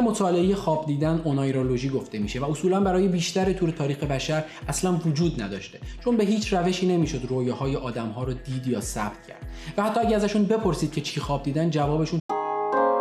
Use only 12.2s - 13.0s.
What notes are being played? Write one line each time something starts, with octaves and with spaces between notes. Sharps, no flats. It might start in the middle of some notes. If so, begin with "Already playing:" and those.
D#3 G#4
A#3 C#4 C5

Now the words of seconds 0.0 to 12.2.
مطالعه خواب دیدن اونایرولوژی گفته میشه و اصولا برای بیشتر طور تاریخ بشر اصلا وجود نداشته چون به هیچ روشی نمی‌شد رویاهای آدمها رو دید یا ثبت کرد. و حتی اگه ازشون بپرسید که چی خواب دیدن جوابشون